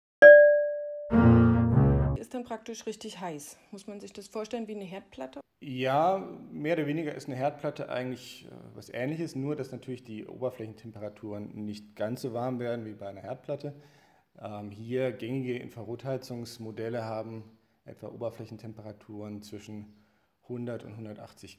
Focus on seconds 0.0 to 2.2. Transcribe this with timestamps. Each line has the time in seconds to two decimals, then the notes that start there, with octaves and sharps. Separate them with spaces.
0.22 D5
1.11 F2 A#2 A#3
1.70 C#2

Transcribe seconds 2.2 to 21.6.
ist dann praktisch richtig heiß. Muss man sich das vorstellen wie eine Herdplatte? Ja, mehr oder weniger ist eine Herdplatte eigentlich äh, was Ähnliches, nur dass natürlich die Oberflächentemperaturen nicht ganz so warm werden wie bei einer Herdplatte. Ähm, hier gängige Infrarotheizungsmodelle haben etwa Oberflächentemperaturen zwischen 100 und 180